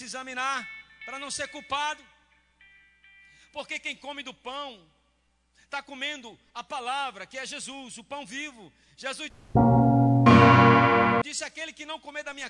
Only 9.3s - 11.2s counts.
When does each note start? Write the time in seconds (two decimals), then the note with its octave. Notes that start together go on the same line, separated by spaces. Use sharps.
9.55 B2 A#3 C#4
10.26 G2 A#2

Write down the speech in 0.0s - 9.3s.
se examinar, para não ser culpado. Porque quem come do pão está comendo a palavra, que é Jesus, o pão vivo. Jesus